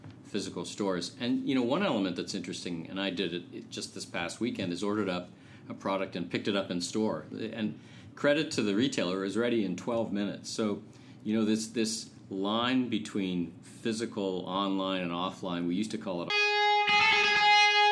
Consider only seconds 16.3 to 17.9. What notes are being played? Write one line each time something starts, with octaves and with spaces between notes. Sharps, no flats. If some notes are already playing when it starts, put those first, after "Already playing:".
Already playing: G#4
G#4
A4
G#4
G#4
G#4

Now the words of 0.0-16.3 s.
physical stores. And you know, one element that's interesting, and I did it just this past weekend, is ordered up a product and picked it up in store. And credit to the retailer is ready in 12 minutes. So, you know, this this line between physical, online, and offline, we used to call it